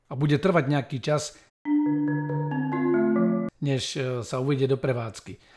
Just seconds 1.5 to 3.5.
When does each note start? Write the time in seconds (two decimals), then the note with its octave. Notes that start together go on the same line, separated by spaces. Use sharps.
1.65 D4
1.86 D3
2.08 D3
2.29 D3
2.51 C4
2.72 C4 F4
2.94 A3
3.16 F3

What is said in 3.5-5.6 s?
než e, sa uvedie do prevádzky.